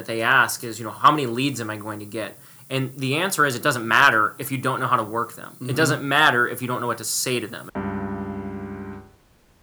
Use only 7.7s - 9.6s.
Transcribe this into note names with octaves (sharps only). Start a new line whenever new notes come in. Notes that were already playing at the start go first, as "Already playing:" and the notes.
C#2 G2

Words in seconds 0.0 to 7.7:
that they ask: is you know how many leads am I going to get? And the answer is it doesn't matter if you don't know how to work them. Mm-hmm. It doesn't matter if you don't know what to say to them.